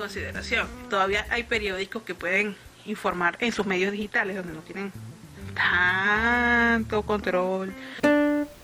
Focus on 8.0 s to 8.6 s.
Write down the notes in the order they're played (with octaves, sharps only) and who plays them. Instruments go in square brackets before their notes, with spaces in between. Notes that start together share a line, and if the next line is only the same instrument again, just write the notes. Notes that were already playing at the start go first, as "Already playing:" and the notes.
[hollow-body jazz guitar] D4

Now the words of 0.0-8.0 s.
consideración. Todavía hay periódicos que pueden informar en sus medios digitales donde no tienen tanto control,